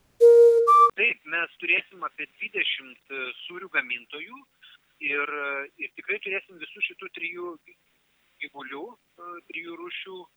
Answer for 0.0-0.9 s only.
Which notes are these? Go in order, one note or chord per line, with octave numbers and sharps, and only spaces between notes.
A#4
D6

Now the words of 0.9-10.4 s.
Taip, mes turėsim apie 20 sūrių gamintojų ir, ir tikrai turėsim visų šitų trijų gyvulių, e, trijų rūšių